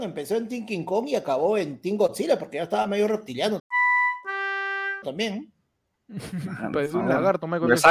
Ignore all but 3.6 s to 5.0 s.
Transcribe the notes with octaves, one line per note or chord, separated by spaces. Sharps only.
B5
G4